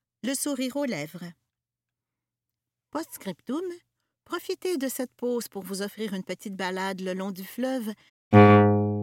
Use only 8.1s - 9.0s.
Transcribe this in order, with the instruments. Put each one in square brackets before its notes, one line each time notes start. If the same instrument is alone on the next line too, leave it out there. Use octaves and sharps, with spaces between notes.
[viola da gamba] G#2